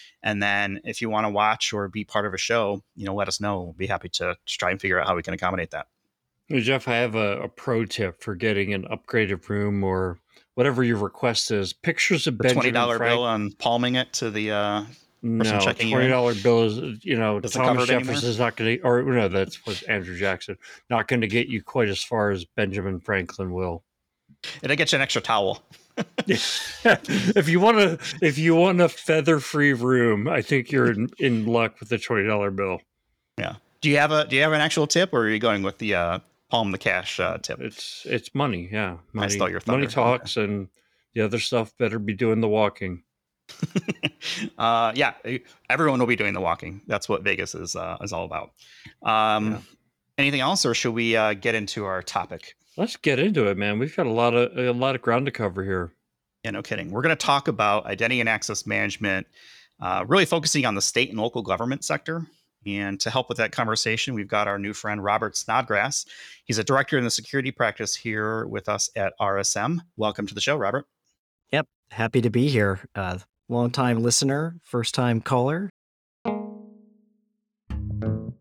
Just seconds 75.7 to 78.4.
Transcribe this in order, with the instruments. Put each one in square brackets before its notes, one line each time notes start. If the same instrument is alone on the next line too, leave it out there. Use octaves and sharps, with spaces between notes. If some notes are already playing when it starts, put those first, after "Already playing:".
[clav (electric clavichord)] G#3 A#3
[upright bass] D2 G#2
[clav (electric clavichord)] E2 A2